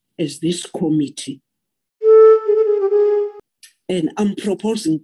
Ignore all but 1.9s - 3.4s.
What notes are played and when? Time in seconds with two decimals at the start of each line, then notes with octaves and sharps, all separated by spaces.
2.02 A4
2.46 G#4
2.56 A4
2.65 G#4
2.80 G4
2.89 G#4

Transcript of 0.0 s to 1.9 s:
as this committee.